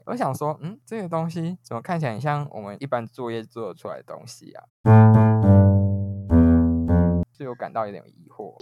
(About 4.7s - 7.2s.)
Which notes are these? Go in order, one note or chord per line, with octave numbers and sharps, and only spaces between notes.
A2
A2
G2
E2
F2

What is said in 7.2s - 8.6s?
就有感到有点疑惑。